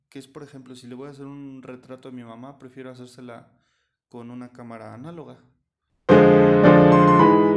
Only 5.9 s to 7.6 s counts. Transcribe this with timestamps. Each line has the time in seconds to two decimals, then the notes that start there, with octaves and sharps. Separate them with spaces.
6.09 F2 D3 F3 G#3 C5
6.63 F2 D3 F3 G#3 D5
6.92 C6
7.07 C6
7.19 G#2 E3 G#3 B5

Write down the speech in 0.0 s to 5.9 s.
que es por ejemplo, si le voy a hacer un retrato a mi mamá, prefiero hacérsela con una cámara análoga.